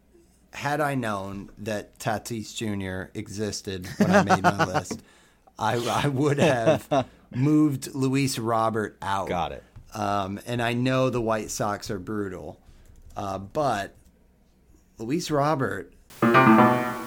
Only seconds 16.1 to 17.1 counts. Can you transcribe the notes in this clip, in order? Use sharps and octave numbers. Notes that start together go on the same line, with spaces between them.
A#2
C3
A2
B2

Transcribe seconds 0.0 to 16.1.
had I known that Tatis Jr. existed when I made my list, I, I would have moved Luis Robert out. Got it. Um, and I know the White Sox are brutal, uh, but Luis Robert,